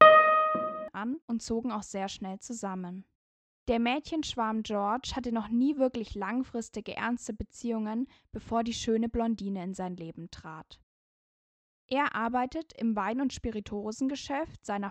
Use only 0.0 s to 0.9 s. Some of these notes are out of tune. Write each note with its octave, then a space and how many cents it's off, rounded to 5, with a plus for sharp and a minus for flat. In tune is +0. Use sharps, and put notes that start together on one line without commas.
D#5 +5